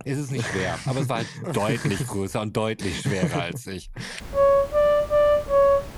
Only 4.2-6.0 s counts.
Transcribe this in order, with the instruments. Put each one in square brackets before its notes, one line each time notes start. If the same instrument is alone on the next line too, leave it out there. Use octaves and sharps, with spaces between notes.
[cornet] C#5
D5
D5
C#5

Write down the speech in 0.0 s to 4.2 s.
Es ist nicht schwer, aber es war halt deutlich größer und deutlich schwerer als ich.